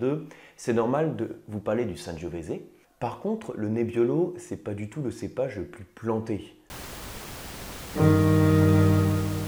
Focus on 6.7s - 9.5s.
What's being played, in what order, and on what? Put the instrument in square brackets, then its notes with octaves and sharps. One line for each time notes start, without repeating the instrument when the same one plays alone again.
[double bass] G2 D#3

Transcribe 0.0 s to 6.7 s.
deux, c'est normal de vous parler du Sangiovese. Par contre, le Nebbiolo, c'est pas du tout le cépage le plus planté.